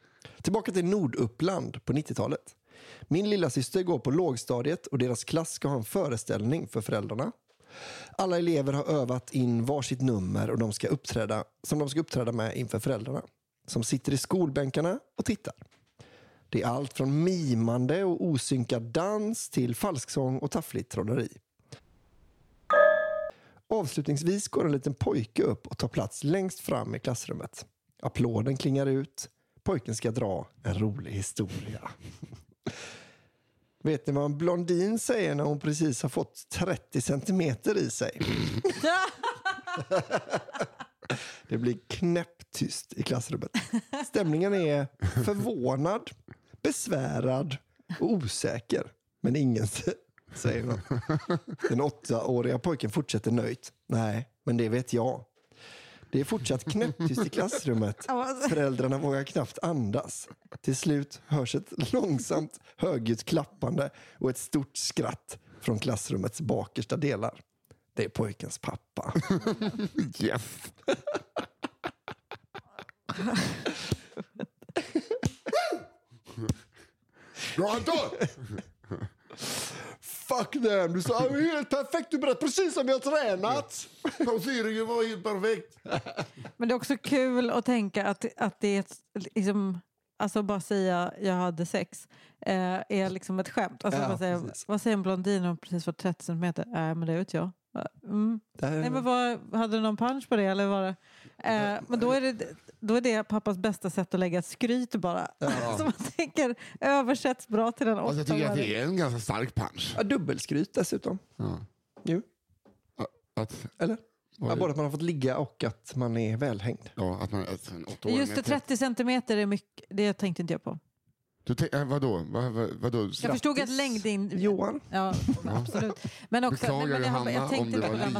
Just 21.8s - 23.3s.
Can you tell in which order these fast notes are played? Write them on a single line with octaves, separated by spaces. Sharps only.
D#6 D5 D#5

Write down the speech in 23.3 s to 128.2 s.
Avslutningsvis går en liten pojke upp och tar plats längst fram i klassrummet. Applåden klingar ut. Pojken ska dra en rolig historia. Vet ni vad en blondin säger när hon precis har fått 30 centimeter i sig? Det blir knäpptyst i klassrummet. Stämningen är förvånad, besvärad och osäker. Men ingen säger något. Den åttaåriga pojken fortsätter nöjt. Nej, men det vet jag. Det är fortsatt knäpptyst i klassrummet. Föräldrarna vågar knappt andas. Till slut hörs ett långsamt högljutt klappande och ett stort skratt från klassrummets bakersta delar. Det är pojkens pappa. Yes. Bra Anton! Fuck them! Du sa helt perfekt, du berättade precis som jag tränat. Pauseringen var helt perfekt. Men det är också kul att tänka att, att det är ett, liksom, alltså bara säga jag hade sex eh, är liksom ett skämt. Alltså Ja, säga, precis. vad säger en blondin om precis var 30 centimeter? Nej men det vet jag. Mm. Där- Nej, men vad, hade du någon punch på det? Eller var det? Eh, men då är det, då är det pappas bästa sätt att lägga ett skryt bara. Som man tänker översätts bra till den Alltså, jag tycker att det är en ganska stark punch. Ja, dubbelskryt dessutom. Ja. Jo, Att, eller? Ja, är både att man har fått ligga och att man är välhängd. ja, att man, att en Just det, med 30 30 centimeter är mycket. Det tänkte inte jag på. Du tänk, äh, vadå? Vad, vad, vadå? Jag förstod att längd in... Johan? Ja, absolut. Men också, Beklagar, nej, men jag, Johanna, jag om tänkte på var den litet.